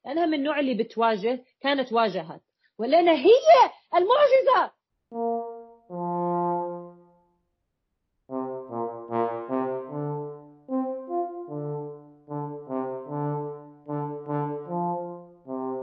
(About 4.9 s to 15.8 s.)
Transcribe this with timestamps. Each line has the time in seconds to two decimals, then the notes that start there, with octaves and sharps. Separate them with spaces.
5.12 A#3
5.91 F3
8.31 C3
8.71 A#2
9.10 A#2
9.50 C3
9.90 D3
10.70 C4
11.09 F4
11.49 D3
12.29 D3
12.69 C3
13.08 D3
13.88 D3
14.28 D3
14.68 F3
15.48 C3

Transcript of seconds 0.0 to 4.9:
لأنها من النوع اللي بتواجه كانت واجهت ولا أنا هي المعجزة